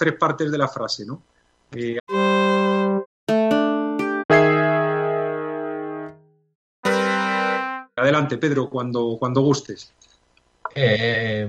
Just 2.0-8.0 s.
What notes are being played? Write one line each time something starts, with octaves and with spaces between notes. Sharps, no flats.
G3 C5
A3
D4
G4
D#3 G#4 E5 G#6 C7
G3 C4 A#4 B4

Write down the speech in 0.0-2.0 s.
tres partes de la frase, ¿no? Eh,